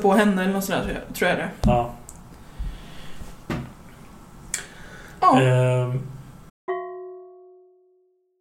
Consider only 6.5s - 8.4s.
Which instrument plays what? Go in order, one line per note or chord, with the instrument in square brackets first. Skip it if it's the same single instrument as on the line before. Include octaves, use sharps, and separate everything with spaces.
[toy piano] F#4 E5 F5 C#6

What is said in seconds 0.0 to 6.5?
på henne eller något sånt där, tror jag- det. Ja. Ja. Ehm,